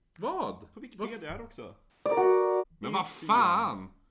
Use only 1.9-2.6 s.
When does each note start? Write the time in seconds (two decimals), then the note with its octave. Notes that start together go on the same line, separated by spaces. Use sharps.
2.06 D5
2.11 A#4
2.17 F#4